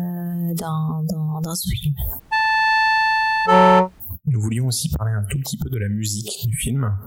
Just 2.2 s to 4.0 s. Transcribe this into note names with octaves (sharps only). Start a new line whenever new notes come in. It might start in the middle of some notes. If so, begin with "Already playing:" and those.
A5
F#3 A4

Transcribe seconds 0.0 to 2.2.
dans, dans ce film.